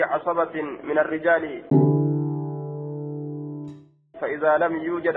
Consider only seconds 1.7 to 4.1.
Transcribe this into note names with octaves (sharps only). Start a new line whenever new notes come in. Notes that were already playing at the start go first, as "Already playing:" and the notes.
D3 E3 E4 G4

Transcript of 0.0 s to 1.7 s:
عصبة من الرجال